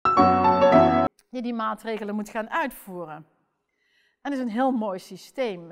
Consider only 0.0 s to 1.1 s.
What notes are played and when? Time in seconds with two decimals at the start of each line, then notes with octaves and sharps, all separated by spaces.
0.05 E6
0.17 F#2 F#3 B3 C#6
0.44 A5
0.61 C#5
0.71 F#2 E3 B3 E5